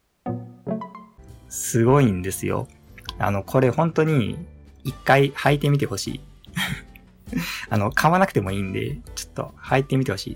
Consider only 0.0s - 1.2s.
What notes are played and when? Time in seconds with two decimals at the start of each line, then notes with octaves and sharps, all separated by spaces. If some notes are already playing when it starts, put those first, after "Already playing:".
0.26 A#2 F#3 B3
0.67 C#3 F#3 A3
0.81 B5
0.95 C6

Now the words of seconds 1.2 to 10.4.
すごいんですよ。あの、これ本当に、一回履いてみてほしい。あの、買わなくてもいいんで、ちょっと履いてみてほしい。